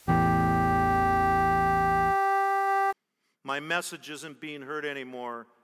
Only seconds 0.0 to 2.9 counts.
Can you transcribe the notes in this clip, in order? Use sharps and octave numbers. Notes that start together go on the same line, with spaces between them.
A1 E2 A2 G4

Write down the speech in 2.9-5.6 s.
My message isn't being heard anymore.